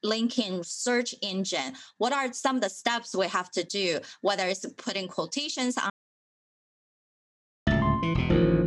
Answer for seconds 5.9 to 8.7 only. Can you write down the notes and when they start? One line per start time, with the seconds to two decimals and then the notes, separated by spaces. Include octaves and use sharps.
7.67 D1 C#2 E5 A6
7.82 C6
8.03 E3
8.15 E1 B2
8.30 A1 D#2 D#3 F3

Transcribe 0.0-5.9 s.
linkedin search engine? What are some of the steps we have to do whether it's putting quotations on